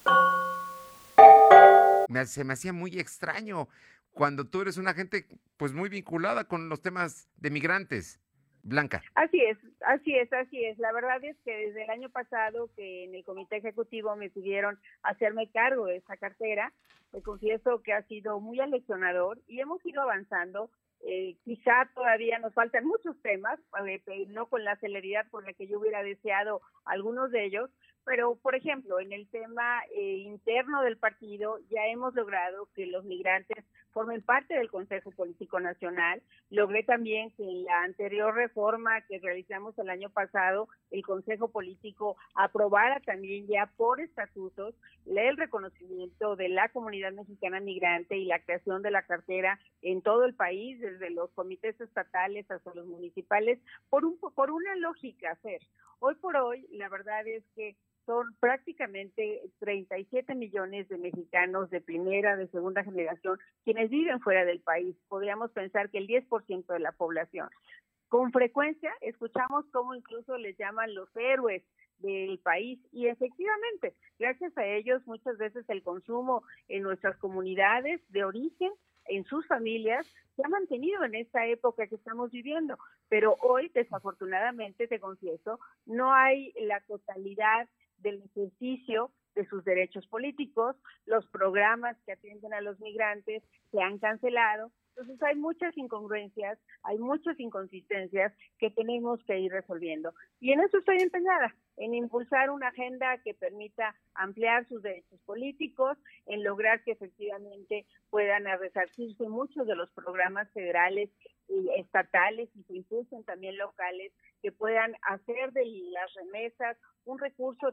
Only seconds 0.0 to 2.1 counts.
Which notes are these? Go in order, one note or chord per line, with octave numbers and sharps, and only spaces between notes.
C5 C#6
A4 D#5 E5 G5
G4 C5 D5 F5 G5 D#6